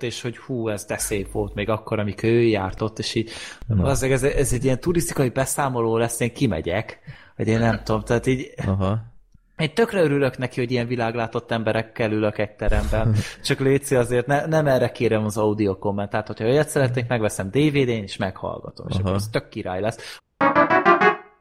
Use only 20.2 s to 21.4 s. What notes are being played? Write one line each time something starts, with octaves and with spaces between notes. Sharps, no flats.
C#4 D#4
D4 E4
E4 F#4
F4 G4
F#4 G#4